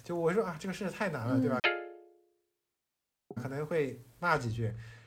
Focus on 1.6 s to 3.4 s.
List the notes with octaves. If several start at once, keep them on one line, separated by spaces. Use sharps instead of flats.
F4 G#4 A4 D5 D#5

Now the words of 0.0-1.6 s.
就我说啊，这个事太难了，对吧？